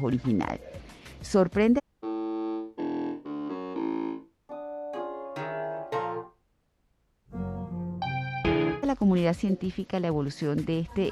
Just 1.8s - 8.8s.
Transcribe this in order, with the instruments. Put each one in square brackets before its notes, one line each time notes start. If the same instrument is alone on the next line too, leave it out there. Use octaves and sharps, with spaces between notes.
[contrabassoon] A2
E1
D2
F#2
A1
[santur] D4 F#5 D#6
[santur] C#4 F4 F5 [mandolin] G#4
[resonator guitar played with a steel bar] D#3 [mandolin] E4 G#4 [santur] G4
[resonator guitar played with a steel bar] A#2 F3 [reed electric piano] A4 [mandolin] A#4 F5 A#5
[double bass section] F#1 F#3 A#3
F#1 F3
[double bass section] C3 [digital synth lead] G5
[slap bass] D2 E3 [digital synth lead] G#4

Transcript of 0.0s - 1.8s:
original. ¿Sorprende